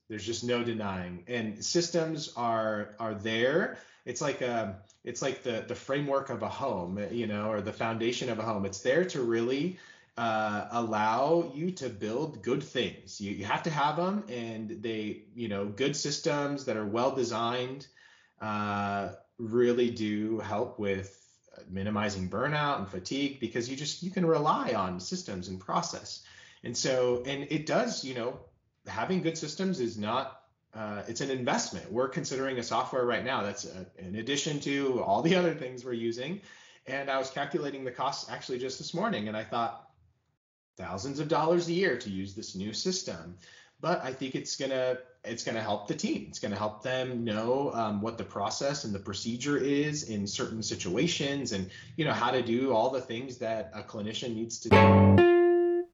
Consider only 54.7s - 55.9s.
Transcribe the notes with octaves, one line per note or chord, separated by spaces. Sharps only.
G2 A4 A#4 C#5
F4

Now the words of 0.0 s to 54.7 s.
There's just no denying. And systems are, are there. It's like a, um, it's like the, the framework of a home, you know, or the foundation of a home. It's there to really uh, allow you to build good things. You, you have to have them, and they, you know, good systems that are well designed uh, really do help with minimizing burnout and fatigue because you just you can rely on systems and process. And so, and it does, you know, having good systems is not uh, it's an investment. We're considering a software right now that's a, in addition to all the other things we're using. And I was calculating the costs actually just this morning, and I thought, thousands of dollars a year to use this new system but I think it's gonna it's gonna help the team. It's gonna help them know um, what the process and the procedure is in certain situations, and you know how to do all the things that a clinician needs to